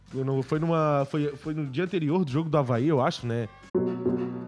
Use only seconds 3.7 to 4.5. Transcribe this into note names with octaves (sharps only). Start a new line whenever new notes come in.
B2 F#3
B2 F#3